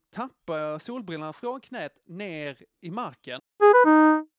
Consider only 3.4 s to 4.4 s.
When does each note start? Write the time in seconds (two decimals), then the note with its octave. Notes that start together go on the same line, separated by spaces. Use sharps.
3.62 G#4
3.74 B4
3.86 D#4